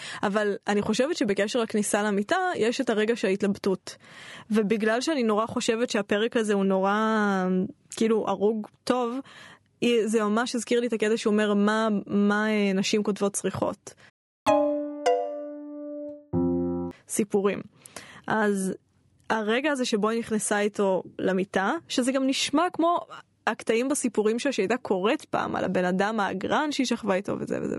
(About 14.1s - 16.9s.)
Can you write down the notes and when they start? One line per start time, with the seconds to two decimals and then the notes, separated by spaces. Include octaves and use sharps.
14.46 D4 D#5 G#5 C6
15.06 B4 F5
16.33 F2